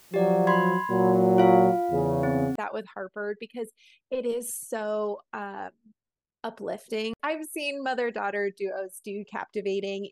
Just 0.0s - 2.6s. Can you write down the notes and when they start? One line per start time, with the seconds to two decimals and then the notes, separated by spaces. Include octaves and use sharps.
0.14 F3 F#3 G4 D5
0.47 B5 C6 G#6
0.90 A#2 F#3
1.38 F4 F5
1.92 E2 C#3
2.23 C4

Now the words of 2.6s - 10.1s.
that with Harper because it is so um, uplifting. I've seen mother daughter duos do captivating.